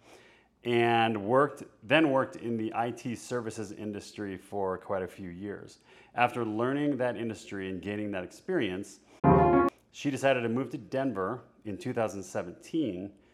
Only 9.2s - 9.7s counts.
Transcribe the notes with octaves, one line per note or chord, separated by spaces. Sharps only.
D#2 C#3 F3 F4
F4
C#4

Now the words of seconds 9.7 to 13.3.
she decided to move to Denver in 2017